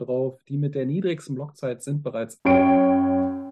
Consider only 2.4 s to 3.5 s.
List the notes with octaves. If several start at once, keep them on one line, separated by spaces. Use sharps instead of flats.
F#2 C#5 G5 D7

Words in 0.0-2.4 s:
drauf. Die mit der niedrigsten Blockzeit sind bereits